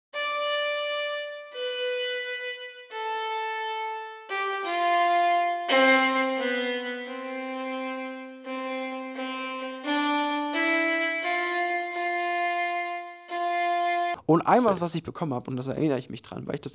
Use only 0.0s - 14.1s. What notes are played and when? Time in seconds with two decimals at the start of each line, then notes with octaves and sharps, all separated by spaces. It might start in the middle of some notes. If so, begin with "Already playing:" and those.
0.14 D5
1.53 B4
2.91 A4
4.30 G4
4.64 F4
5.68 C4
6.38 B3
7.07 C4
8.45 C4
9.15 C4
9.84 D4
10.53 E4
11.23 F4
11.92 F4
13.30 F4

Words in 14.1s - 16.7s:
Und einmal, was ich bekommen habe, und das erinnere ich mich dran, weil ich das